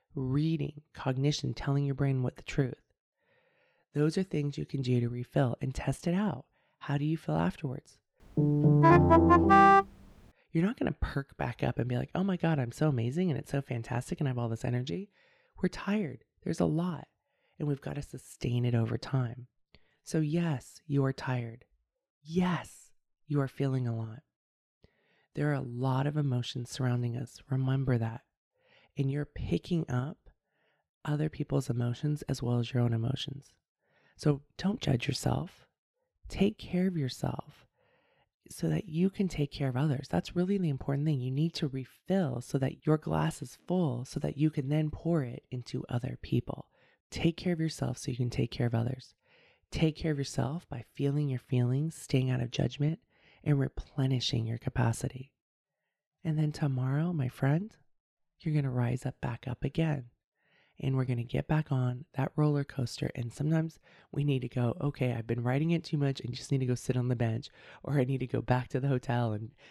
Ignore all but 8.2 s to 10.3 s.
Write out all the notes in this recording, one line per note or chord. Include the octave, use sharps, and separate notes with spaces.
D3
D3
E4
F2 F4
E4
E3
F4
G3
G4